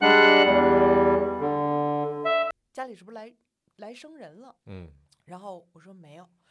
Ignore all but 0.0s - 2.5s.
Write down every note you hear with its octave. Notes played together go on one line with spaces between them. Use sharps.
G3 G#3 D4 F#5 F#6
E2 G3
D3
E5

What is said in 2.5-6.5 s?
家里是不是来来生人了？嗯然后我说没有，